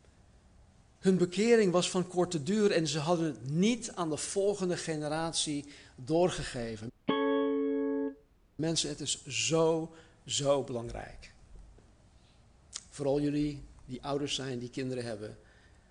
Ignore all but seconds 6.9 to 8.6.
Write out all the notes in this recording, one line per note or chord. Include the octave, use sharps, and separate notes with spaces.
C#4 A4 C#5 C#6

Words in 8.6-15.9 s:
Mensen, het is zo, zo belangrijk. Vooral jullie die ouders zijn, die kinderen hebben.